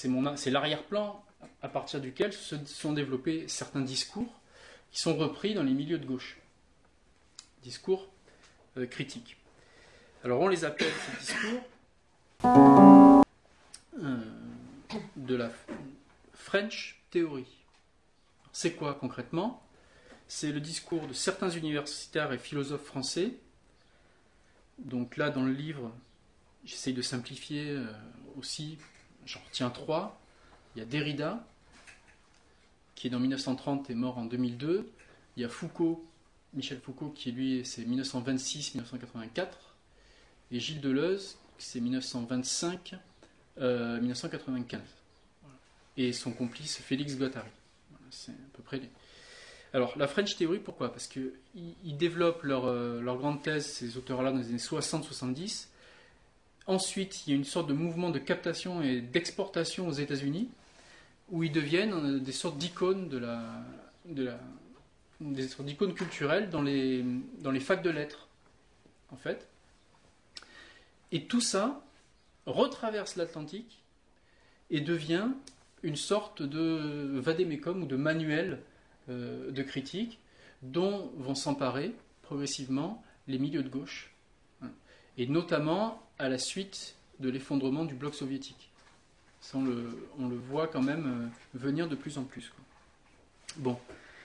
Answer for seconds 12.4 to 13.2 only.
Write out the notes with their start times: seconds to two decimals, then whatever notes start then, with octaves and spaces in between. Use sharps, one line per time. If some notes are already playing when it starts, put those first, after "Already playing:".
12.44 B3
12.55 C#3
12.66 C#4
12.77 G3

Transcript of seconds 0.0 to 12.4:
l'arrière-plan à partir duquel se sont développés certains discours qui sont repris dans les milieux de gauche. Discours euh, critiques. Alors on les appelle ces discours